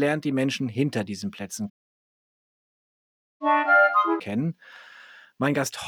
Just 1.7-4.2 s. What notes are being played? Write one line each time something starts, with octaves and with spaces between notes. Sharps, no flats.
D4 D#5 A5 C#6
D5 F5 G5 F6
C6 D#6
E4 G#4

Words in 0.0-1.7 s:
lernt die Menschen hinter diesen Plätzen